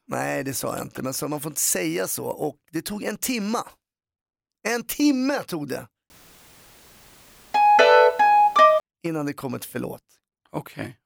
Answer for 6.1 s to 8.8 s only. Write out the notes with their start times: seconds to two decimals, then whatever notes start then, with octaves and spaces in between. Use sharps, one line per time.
7.54 G#5
7.79 A4 B4 D5 E5
8.19 G#5
8.56 D#5 D6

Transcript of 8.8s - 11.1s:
innan det kom ett förlåt. Okej.